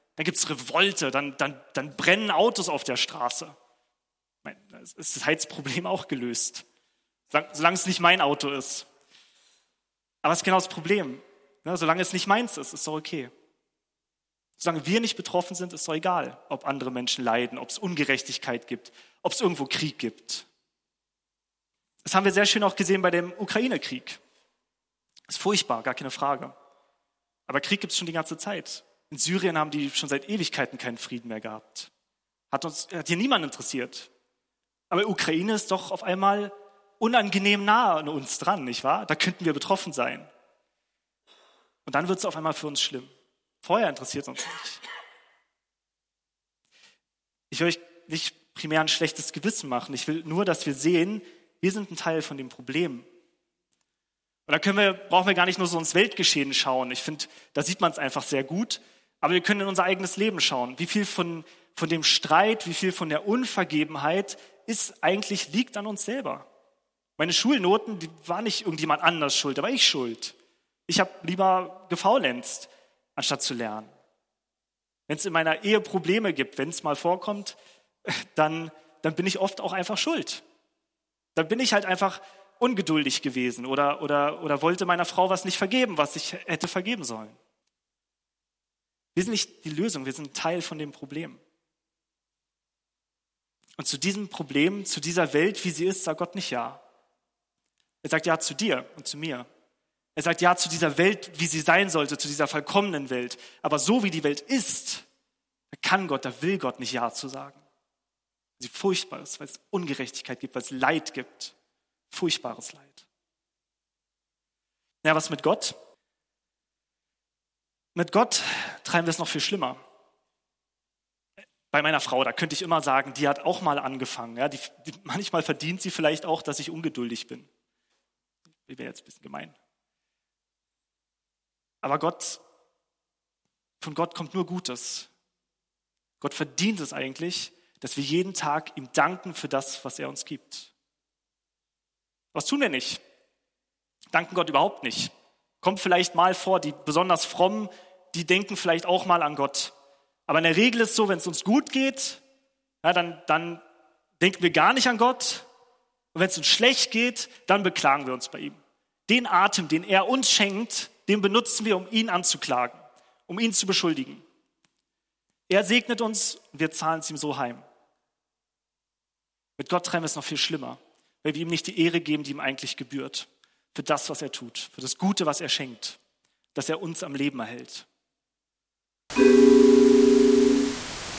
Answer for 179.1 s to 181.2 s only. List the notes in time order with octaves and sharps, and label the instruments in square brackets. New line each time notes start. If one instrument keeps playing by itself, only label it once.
[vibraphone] B3 C#4 G4 G#4 B4